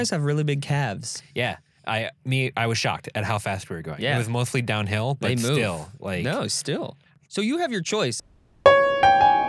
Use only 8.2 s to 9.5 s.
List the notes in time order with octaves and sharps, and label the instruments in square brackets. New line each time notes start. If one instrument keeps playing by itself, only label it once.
[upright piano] C#5
G5
G#5